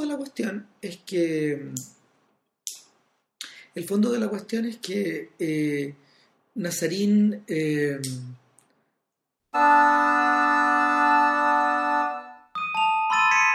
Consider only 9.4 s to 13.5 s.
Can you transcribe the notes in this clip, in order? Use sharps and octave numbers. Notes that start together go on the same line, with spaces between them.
B3 D4 A5 E6
D#6 D#7
A5 F7
B5 C6 E6 A6 D#7
G#6 B6 C#7 D#7 E7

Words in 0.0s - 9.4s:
de la cuestión es que el fondo de la cuestión es que eh, Nazarín eh,